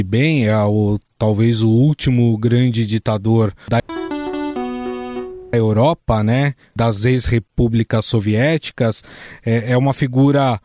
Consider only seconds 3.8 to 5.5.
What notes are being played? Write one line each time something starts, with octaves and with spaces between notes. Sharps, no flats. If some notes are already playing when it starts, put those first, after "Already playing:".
E4
F#4
D4
F#4
D4
B3 F#4
F#4
F#4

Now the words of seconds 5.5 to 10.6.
Europa, né, das ex-repúblicas soviéticas, é, é, uma figura,